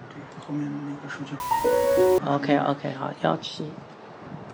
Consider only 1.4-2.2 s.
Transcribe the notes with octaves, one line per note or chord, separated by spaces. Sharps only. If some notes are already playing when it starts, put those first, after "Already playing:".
Already playing: B5
A#5
B4
C#5
C#5
F#4